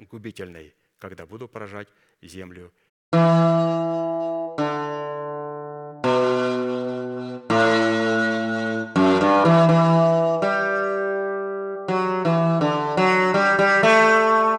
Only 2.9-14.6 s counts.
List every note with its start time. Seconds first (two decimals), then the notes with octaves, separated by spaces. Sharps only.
3.13 E3
4.58 D3
6.04 B2
7.50 A2
8.96 F#2
9.21 G2
9.45 E3
9.69 E3
10.42 G3
11.88 F#3
12.25 E3
12.61 D3
12.97 F#3
13.34 G3
13.59 G3
13.83 A3